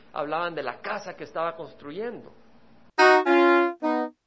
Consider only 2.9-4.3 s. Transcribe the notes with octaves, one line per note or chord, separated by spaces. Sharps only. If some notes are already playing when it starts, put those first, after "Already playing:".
D#4 F#4
C#4 F4
B3 D#4